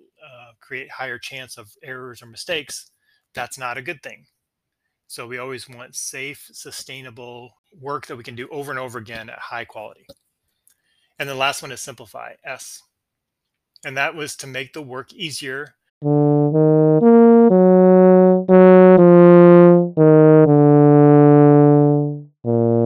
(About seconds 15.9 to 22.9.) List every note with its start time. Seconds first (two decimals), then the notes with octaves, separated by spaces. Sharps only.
16.04 D3
16.53 D#3
17.02 A#3
17.51 F#3
18.49 F#3
18.99 F3
19.98 D#3
20.47 D3
22.45 A#2